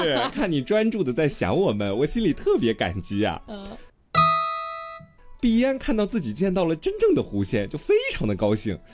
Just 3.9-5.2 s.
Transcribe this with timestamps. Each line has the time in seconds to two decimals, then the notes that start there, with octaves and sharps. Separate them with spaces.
4.15 E5 D#6